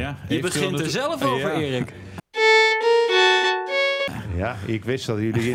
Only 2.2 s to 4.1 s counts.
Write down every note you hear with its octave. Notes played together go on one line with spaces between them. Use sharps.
A4
A#4
F#4 A5
C#5